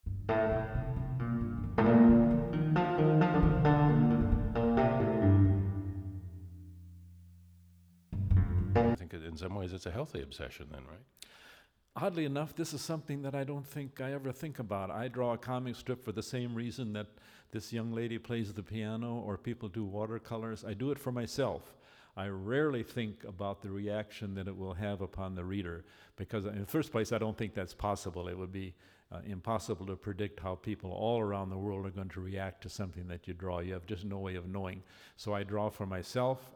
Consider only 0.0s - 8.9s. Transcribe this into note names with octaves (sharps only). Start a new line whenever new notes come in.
G2
A2
A#2
C3
C3
A#2
G2
G2
F2
A2
A#2
D3
F3
D#3
F3
D#3
F3
D3
D#3
C3
D3
A#2
A2
G2
A2
A#2
C3
A2
G2
F2
G2
G2
F2
G2
A#2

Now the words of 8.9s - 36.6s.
think in some ways it's a healthy obsession, then, right? Oddly enough, this is something that I don't think I ever think about. I draw a comic strip for the same reason that this young lady plays the piano or people do watercolors. I do it for myself. I rarely think about the reaction that it will have upon the reader because, in the first place, I don't think that's possible. It would be uh, impossible to predict how people all around the world are going to react to something that you draw. You have just no way of knowing. So I draw for myself